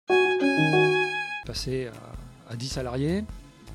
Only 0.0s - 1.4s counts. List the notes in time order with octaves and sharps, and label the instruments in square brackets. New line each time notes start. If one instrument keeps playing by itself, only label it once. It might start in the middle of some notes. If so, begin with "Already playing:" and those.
[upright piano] F#4 [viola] G#5
[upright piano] F#4
[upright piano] C#4 [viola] G#5
[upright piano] D#3
F#4